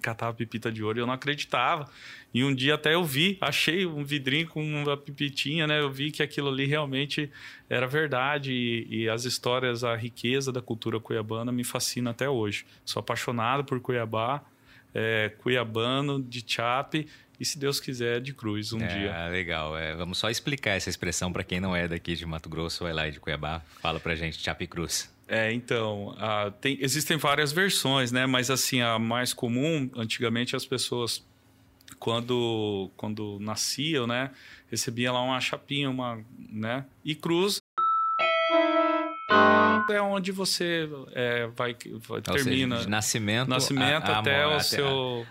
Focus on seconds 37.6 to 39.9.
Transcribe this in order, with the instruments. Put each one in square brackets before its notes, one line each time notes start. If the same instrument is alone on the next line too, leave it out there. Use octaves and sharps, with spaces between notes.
[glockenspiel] E6
[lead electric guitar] E5 [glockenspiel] C#7 D#7 G7
[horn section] D#4 E4
[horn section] G2 G4 D#5 [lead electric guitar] A3 A4 [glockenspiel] C6 F#6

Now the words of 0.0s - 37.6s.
catar pipita de ouro. E eu não acreditava. E um dia até eu vi, achei um vidrinho com uma pipitinha, né? Eu vi que aquilo ali realmente era verdade e, e, as histórias, a riqueza da cultura cuiabana me fascina até hoje. Sou apaixonado por Cuiabá é, cuiabano, de Chape e, se Deus quiser, de Cruz um é, dia. Legal. É, vamos só explicar essa expressão para quem não é daqui de Mato Grosso ou é lá de Cuiabá. Fala para gente, Chape Cruz. É, então, a, tem, existem várias versões, né? Mas assim, a mais comum, antigamente as pessoas quando quando nasciam, né, recebia lá uma chapinha, uma, né? E cruz